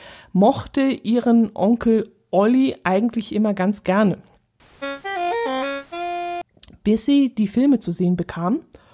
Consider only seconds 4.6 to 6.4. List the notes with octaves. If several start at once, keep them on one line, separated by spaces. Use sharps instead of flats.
C#4
G4
F4
A#4
C4
C#4
F4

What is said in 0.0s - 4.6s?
mochte ihren Onkel Olli eigentlich immer ganz gerne,